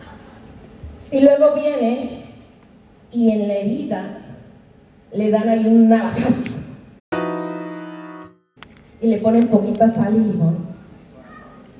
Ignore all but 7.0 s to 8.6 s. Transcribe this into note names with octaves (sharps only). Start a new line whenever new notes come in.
F3 D#4 E4 F#4 B4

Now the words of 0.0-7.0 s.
Y luego viene y en la herida le dan ahí un navajazo